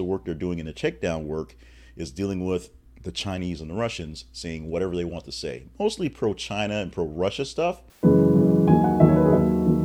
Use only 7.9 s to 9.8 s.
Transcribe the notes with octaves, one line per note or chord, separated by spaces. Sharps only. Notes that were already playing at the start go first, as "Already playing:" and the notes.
F#2 C#3 E3 G#3 B4
F#2 C#3 E3 G#3
D#2 D#3 F#3 G#5
F#5
D#2 D#3 F#3 E5
C#5
B4
G#4
D#2 D#3 F#3 E5
D#3 F#3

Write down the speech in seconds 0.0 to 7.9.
work they're doing in the checkdown work is dealing with the Chinese and the Russians saying whatever they want to say. Mostly pro China and pro Russia stuff